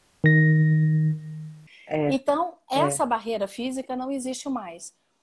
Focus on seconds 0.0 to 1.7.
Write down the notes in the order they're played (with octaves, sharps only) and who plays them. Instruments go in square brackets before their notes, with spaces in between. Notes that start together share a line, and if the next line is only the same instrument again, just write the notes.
[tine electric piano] D#3 A#6